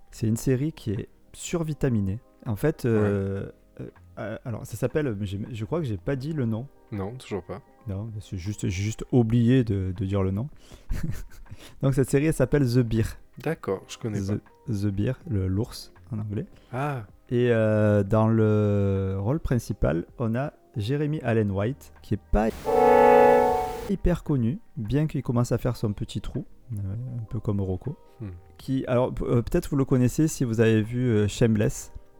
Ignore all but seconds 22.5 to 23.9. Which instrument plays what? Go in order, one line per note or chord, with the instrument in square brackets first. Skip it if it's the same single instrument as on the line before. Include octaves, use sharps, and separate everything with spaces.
[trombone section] D#3 B3 C#4 A4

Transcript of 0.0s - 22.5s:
C'est une série qui est survitaminée. En fait, euh, euh, euh, alors ça s'appelle, j'ai- je crois que j'ai pas dit le nom. Non, toujours pas. Non, c'est juste, j'ai juste oublié de, de dire le nom. Donc cette série, elle s'appelle The Beer. D'accord, je connais The, The Beer, le- l'ours en anglais. pas. Ah, Et euh, dans le rôle principal, on a Jeremy Allen White, qui est pas